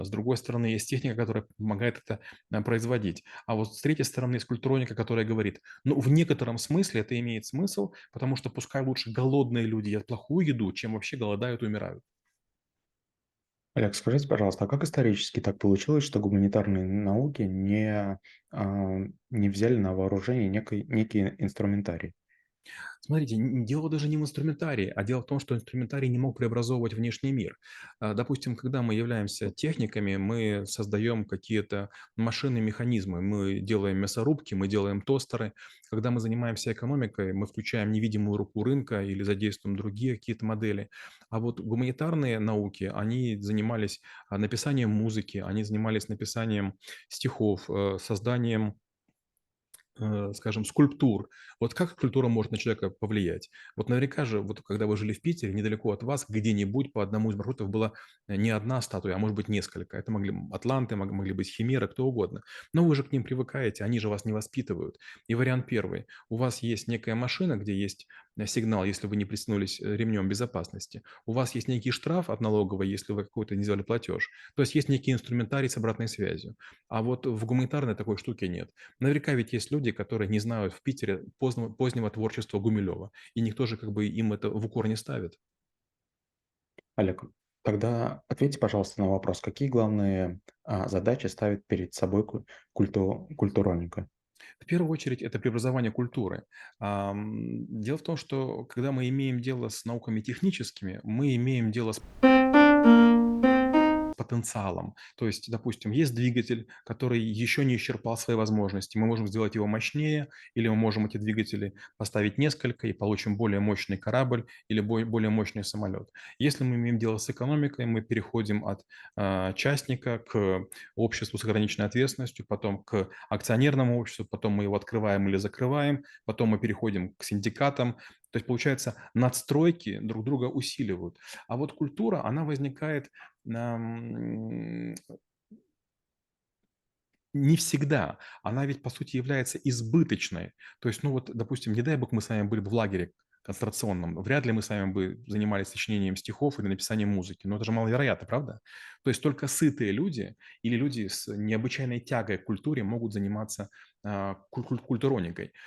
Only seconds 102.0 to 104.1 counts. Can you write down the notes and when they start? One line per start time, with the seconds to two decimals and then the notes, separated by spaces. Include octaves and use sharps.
102.23 C4
102.54 D4
102.84 A#3
103.43 C4
103.74 D#4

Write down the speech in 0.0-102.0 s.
С другой стороны есть техника, которая помогает это э, производить. А вот с третьей стороны есть культуроника, которая говорит, ну, в некотором смысле это имеет смысл, потому что пускай лучше голодные люди едят плохую еду, чем вообще голодают и умирают. Олег, скажите, пожалуйста, а как исторически так получилось, что гуманитарные науки не, а, не взяли на вооружение некий, некий инструментарий? Смотрите, дело даже не в инструментарии, а дело в том, что инструментарий не мог преобразовывать внешний мир. А, допустим, когда мы являемся техниками, мы создаем какие-то машины, механизмы, мы делаем мясорубки, мы делаем тостеры. Когда мы занимаемся экономикой, мы включаем невидимую руку рынка или задействуем другие какие-то модели. А вот гуманитарные науки, они занимались а, написанием музыки, они занимались написанием стихов, э, созданием скажем, скульптур. Вот как культура может на человека повлиять? Вот наверняка же, вот когда вы жили в Питере, недалеко от вас, где-нибудь по одному из маршрутов была э, не одна статуя, а может быть несколько. Это могли атланты, могли быть химеры, кто угодно. Но вы же к ним привыкаете, они же вас не воспитывают. И вариант первый. У вас есть некая машина, где есть э, сигнал, если вы не пристегнулись ремнем безопасности. У вас есть некий штраф от налоговой, если вы какой-то не сделали платеж. То есть есть некий инструментарий с обратной связью. А вот в гуманитарной такой штуки нет. Наверняка ведь есть люди, которые не знают в Питере позднего, позднего творчества Гумилева. И никто же как бы им это в укор не ставит. Олег, тогда ответьте, пожалуйста, на вопрос. Какие главные а, задачи ставит перед собой культу, культуроника? В первую очередь это преобразование культуры. Дело в том, что когда мы имеем дело с науками техническими, мы имеем дело с